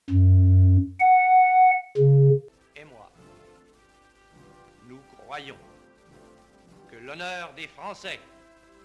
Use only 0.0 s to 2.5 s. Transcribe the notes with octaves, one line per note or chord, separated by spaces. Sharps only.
F#2
F#5
C#3